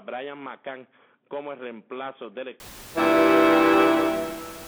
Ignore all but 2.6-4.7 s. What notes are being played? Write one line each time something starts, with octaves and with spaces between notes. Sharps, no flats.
G2 A#2 E3 G3 E4 E5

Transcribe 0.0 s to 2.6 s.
Brian McCann como el reemplazo de,